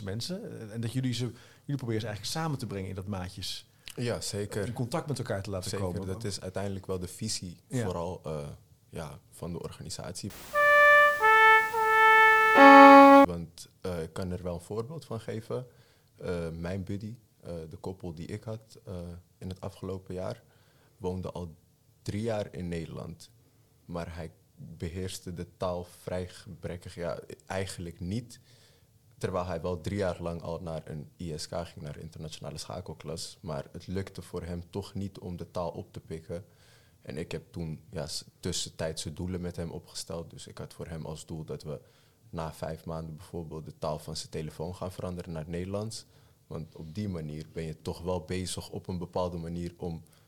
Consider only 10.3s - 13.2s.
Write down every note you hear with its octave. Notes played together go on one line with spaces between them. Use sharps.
D5
A4
A4
C#4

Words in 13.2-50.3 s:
Want ik kan er wel een voorbeeld van geven. Uh, mijn buddy, de koppel die ik had in het afgelopen jaar, woonde al drie jaar in Nederland. Maar hij beheerste de taal vrij gebrekkig, ja, eigenlijk niet. Terwijl hij wel drie jaar lang al naar een ISK ging, naar internationale schakelklas. Maar het lukte voor hem toch niet om de taal op te pikken. En ik heb toen ja, tussentijdse doelen met hem opgesteld. Dus ik had voor hem als doel dat we na vijf maanden bijvoorbeeld de taal van zijn telefoon gaan veranderen naar het Nederlands. Want op die manier ben je toch wel bezig op een bepaalde manier om